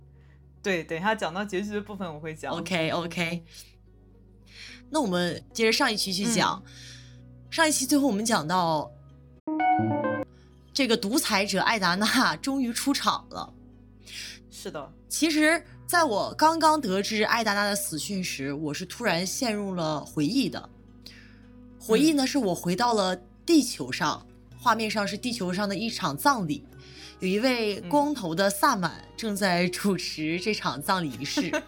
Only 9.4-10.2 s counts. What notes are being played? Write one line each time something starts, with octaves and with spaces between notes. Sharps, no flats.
D#4
F#5
A2
D4
C5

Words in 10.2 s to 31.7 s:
这个独裁者艾达娜终于出场了。是的，其实在我刚刚得知艾达娜的死讯时，我是突然陷入了回忆的。回忆呢，是我回到了地球上，画面上是地球上的一场葬礼，有一位光头的萨满正在主持这场葬礼仪式。